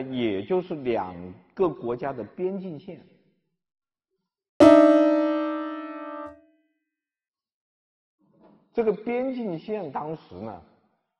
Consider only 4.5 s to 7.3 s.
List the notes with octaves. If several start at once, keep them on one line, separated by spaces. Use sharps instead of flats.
D4 D#4 E5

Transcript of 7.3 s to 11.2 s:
这个边境线当时呢